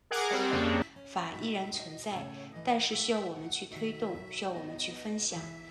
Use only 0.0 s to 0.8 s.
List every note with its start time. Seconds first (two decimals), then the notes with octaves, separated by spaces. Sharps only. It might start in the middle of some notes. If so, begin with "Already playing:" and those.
0.11 G#4 A#4 F#5 D6
0.31 G3 C4
0.51 F2 C#3 A#3 D4